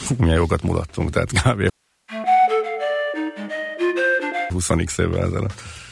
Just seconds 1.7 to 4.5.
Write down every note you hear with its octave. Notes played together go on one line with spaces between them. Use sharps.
A3
F#5
A4
F5
D5
D#4
G#3
D#5
F4
C5
D4
F5